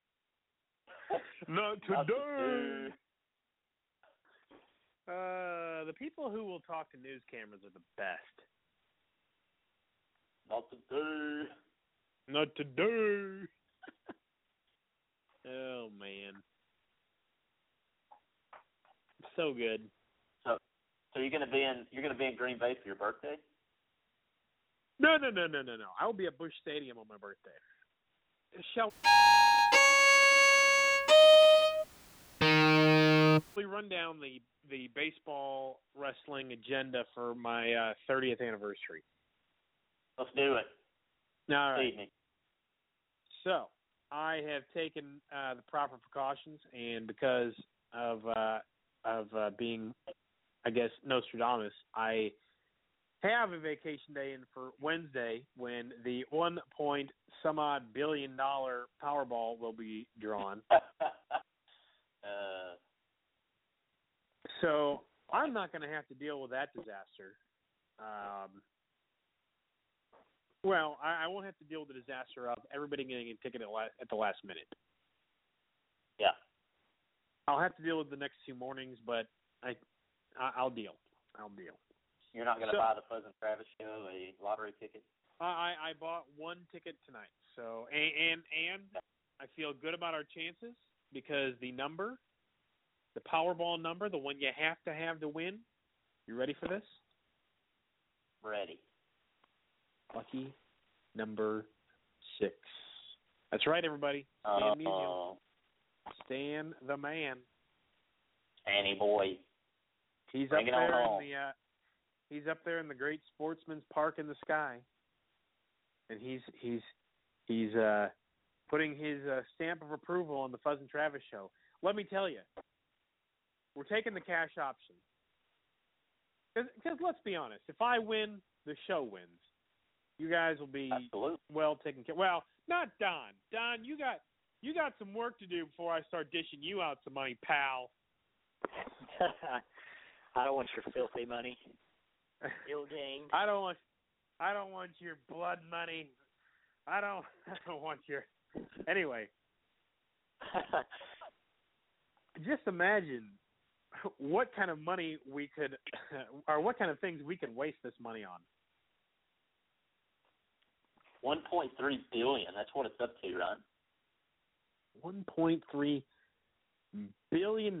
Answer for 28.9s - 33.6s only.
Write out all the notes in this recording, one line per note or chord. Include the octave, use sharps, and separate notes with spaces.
G#5 A#5
C#5
D#5
D#3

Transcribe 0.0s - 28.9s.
Not today. Uh, the people who will talk to news cameras are the best. Not today. Not today. oh man, so good. So, you're gonna be in you're gonna be in Green Bay for your birthday? No, no, no, no, no, no. I will be at Busch Stadium on my birthday. Shall